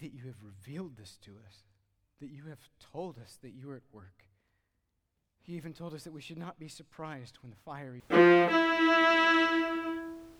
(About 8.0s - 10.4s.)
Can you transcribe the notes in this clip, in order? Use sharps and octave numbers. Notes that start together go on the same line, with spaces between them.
F3
E4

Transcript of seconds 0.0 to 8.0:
that you have revealed this to us, that you have told us that you are at work. He even told us that we should not be surprised when the fiery